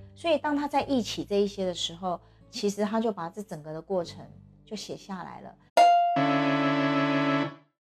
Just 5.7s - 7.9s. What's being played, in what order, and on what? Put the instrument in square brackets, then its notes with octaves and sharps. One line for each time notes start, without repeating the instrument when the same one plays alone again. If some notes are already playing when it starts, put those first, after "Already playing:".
[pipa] F5
[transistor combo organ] D3 C#4 E4